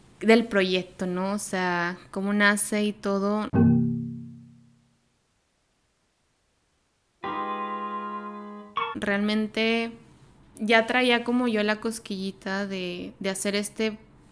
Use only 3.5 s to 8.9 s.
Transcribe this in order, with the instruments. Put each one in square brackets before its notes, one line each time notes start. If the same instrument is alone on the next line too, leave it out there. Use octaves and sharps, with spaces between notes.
[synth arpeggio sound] G2 C3 E3 A#3 G4
[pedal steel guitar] G#3 B4 [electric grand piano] D#4 G4 [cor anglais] F4
[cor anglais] A#4 [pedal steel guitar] A5 C#6